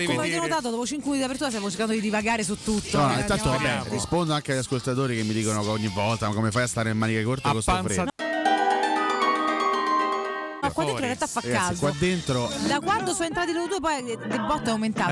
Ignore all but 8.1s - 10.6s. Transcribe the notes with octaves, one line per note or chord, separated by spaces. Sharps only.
D#4 E5
F#5
G4 B4 G5
G#5
D#4 G#5
A5
G4 B4 D#6
D6
D#4 C#6
D#6
G4 C5 D#5 D6
C#6
D#4 C6
C6
G4 C5 D#5
C#6
D#4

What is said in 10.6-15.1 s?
No, qua dentro in realtà fa caldo. qua dentro Da quando sono entrati loro due, poi del botto è aumentato.